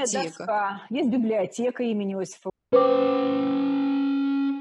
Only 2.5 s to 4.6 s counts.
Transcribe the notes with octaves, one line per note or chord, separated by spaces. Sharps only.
C#4 B4 C5 G5 D6